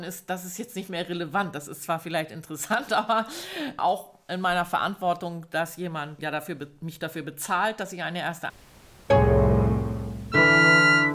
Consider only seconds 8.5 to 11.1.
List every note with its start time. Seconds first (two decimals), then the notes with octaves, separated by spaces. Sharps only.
9.10 C2 F2 A2 G#4 C#5
10.34 D3 E3 F6 B6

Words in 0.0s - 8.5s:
ist, das ist jetzt nicht mehr relevant. Das ist zwar vielleicht interessant, aber auch in meiner Verantwortung, dass jemand ja dafür mich dafür bezahlt, dass ich eine erste